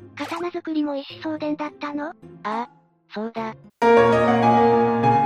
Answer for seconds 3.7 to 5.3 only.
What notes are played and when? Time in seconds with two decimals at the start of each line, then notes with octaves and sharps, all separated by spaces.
3.82 A#3 A#4
3.97 A#2 C#5
4.12 A#2 D#5
4.28 A#3 F#5
4.43 A#2 G#5
4.57 A#3
4.73 A#2
4.87 A#2
5.03 C#3 G#5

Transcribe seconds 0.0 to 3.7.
刀作りも一子相伝だったの？ああ、そうだ。